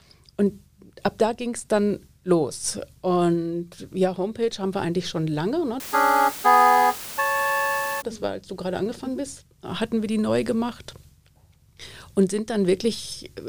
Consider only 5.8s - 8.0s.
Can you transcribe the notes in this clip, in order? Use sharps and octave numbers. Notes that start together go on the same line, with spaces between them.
C#4 D4 G#4
B3 G#4
C#5 A5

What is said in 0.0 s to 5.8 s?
Und ab da ging es dann los. Und ja, Homepage haben wir eigentlich schon lange, ne?